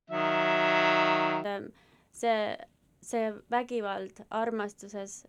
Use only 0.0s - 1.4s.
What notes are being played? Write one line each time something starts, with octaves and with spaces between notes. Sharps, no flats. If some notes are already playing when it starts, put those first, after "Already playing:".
D#3 F#3 E5